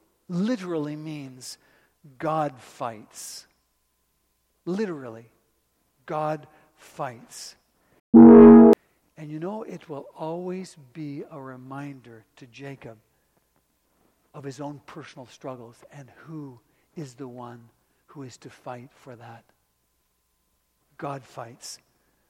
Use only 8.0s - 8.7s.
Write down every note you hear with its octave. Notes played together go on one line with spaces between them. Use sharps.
A#3 E4 G#4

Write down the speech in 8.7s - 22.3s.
And you know, it will always be a reminder to Jacob of his own personal struggles and who is the one who is to fight for that. God fights.